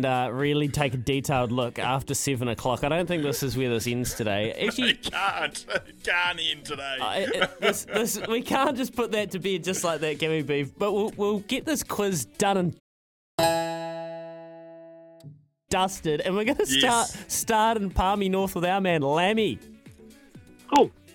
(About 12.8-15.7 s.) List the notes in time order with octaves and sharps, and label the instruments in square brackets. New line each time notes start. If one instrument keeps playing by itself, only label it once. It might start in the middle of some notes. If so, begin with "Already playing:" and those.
[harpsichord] E3 G#5